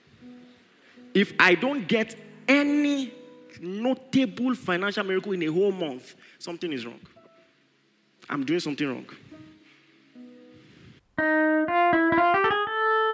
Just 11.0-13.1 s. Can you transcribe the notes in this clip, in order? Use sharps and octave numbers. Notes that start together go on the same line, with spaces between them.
D#4
F4
E4
E4
F4
G4
A4
G#4
A4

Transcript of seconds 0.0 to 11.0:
If I don't get any notable financial miracle in a whole month, something is wrong. I'm doing something wrong.